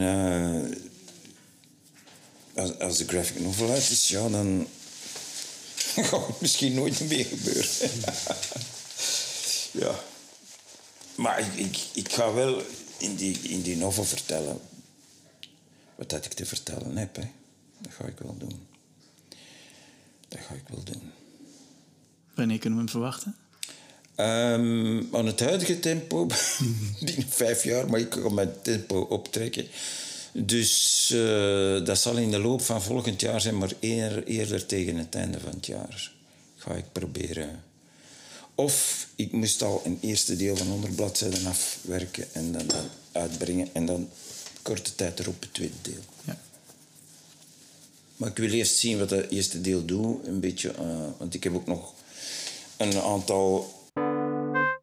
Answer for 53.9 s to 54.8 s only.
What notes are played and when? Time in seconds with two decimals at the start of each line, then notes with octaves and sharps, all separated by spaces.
53.97 D3 B3
54.54 C5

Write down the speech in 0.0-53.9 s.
eh, als, als de graphic novel uit is, ja, dan gaat het misschien nooit meer gebeuren. ja. Maar ik, ik, ik ga wel in die, in die novel vertellen wat dat ik te vertellen heb. Hè. Dat ga ik wel doen. Dat ga ik wel doen. Wanneer kunnen we hem verwachten? Ehm, aan het huidige tempo, binnen vijf jaar, maar ik ga mijn tempo optrekken. Dus eh, dat zal in de loop van volgend jaar zijn, maar eer, eerder tegen het einde van het jaar ga ik proberen. Of ik moest al een eerste deel van 100 bladzijden afwerken en dan, dan uitbrengen en dan korte tijd erop het tweede deel. Ja. Maar ik wil eerst zien wat dat eerste deel doet. Een beetje, eh, want ik heb ook nog een aantal